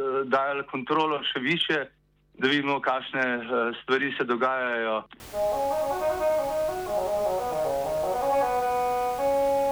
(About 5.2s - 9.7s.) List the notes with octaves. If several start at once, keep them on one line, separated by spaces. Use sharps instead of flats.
G#3
C#4
D#4
C#4
F#4
D#4
F#4
D#4
D#4
C#4
D#4
F#4
G#3
F#3
G#3
G#3
F#3
B3
D#3
C#3
D#3
F#3
B3
C#4
C#4
B3
B3
C#4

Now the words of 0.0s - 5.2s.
dajali kontrolo še više da vidimo, kakšne eh, stvari se dogajajo.